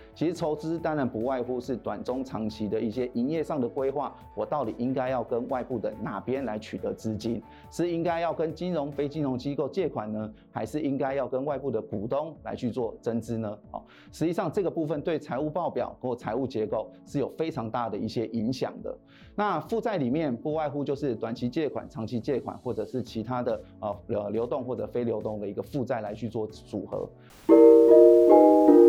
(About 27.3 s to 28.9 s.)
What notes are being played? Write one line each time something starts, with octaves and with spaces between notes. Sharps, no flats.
E4 G4 A#4 D5
F4 A#4 D#5
D#4 G4 B4 D#5 G#5
D4 F4 A#4